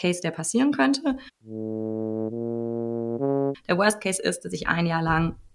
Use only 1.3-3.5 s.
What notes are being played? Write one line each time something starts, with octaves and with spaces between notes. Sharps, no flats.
A2
A#2
C#3